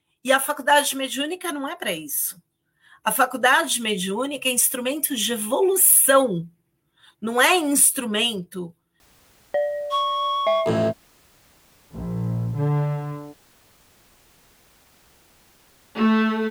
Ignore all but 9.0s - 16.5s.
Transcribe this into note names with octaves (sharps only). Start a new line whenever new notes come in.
D5
C#6
E5
A1 F2 A2
A#1
D3
A3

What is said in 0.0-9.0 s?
E a faculdade mediúnica não é para isso. A faculdade mediúnica é instrumento de evolução, não é instrumento